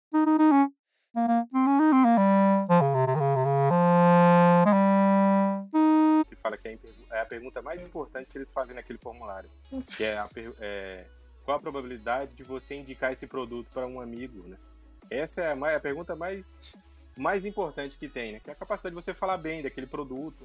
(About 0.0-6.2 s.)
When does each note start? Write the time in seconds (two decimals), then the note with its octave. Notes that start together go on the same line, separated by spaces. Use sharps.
0.14 D#4
0.26 D#4
0.39 D#4
0.52 C#4
1.16 A#3
1.28 A#3
1.54 C4
1.67 C#4
1.80 D#4
1.93 C4
2.05 A#3
2.18 G3
2.69 F3
2.82 C#3
2.95 C3
3.07 C3
3.16 D#3
3.20 C#3
3.36 C3
3.45 C#3
3.71 F3
4.66 G#3
4.73 G3
5.75 D#4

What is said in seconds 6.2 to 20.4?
que fala que é é a pergunta mais importante que eles fazem naquele formulário, que é, a é, qual a probabilidade de você indicar esse produto para um amigo, né? Essa é a, a pergunta mais, mais importante que tem, né? Que é a capacidade de você falar bem daquele produto,